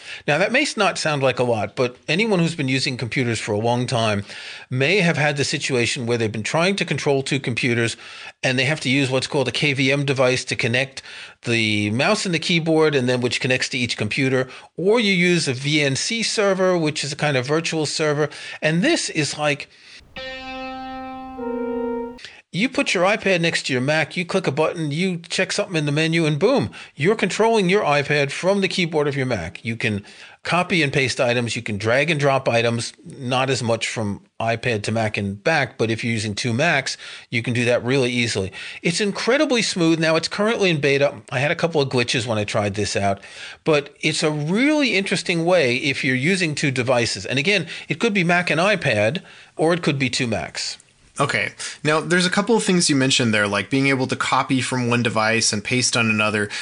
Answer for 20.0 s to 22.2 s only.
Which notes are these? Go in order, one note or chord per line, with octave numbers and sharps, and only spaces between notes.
C4
B3 A#4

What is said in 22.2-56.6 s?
you put your iPad next to your Mac, you click a button, you check something in the menu, and boom, you're controlling your iPad from the keyboard of your Mac. You can copy and paste items, you can drag and drop items, not as much from iPad to Mac and back, but if you're using two Macs, you can do that really easily. It's incredibly smooth. Now, it's currently in beta. I had a couple of glitches when I tried this out, but it's a really interesting way if you're using two devices. And again, it could be Mac and iPad, or it could be two Macs. Okay. Now, there's a couple of things you mentioned there, like being able to copy from one device and paste on another.